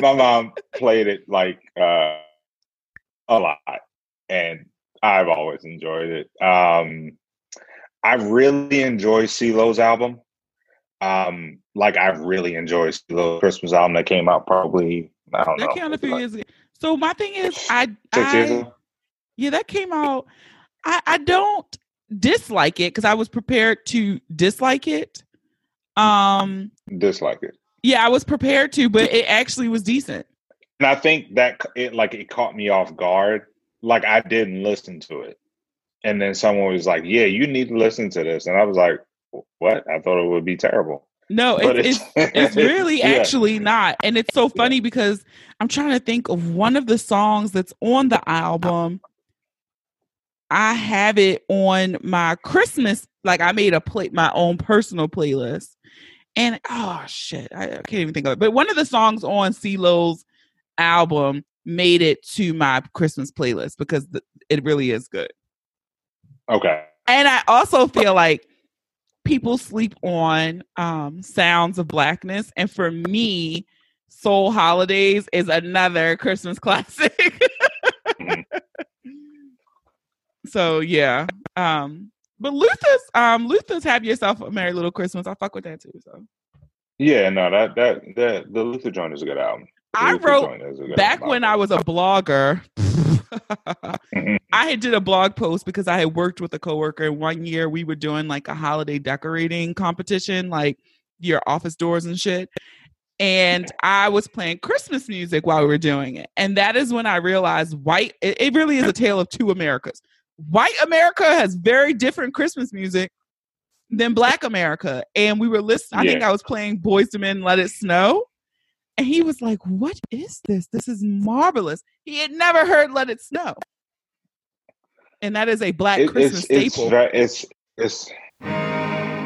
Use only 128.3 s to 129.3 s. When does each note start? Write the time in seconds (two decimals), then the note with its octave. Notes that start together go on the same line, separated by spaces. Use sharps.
128.42 G2 D#3 G#3 C4 D#4